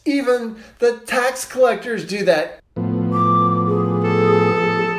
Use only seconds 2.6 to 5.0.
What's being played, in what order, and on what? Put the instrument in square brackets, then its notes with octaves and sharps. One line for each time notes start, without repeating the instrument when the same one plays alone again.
[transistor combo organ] A2 F3 B3
[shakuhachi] D6
G#4
[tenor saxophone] A4
[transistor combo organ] F3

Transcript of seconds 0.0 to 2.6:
Even the tax collectors do that.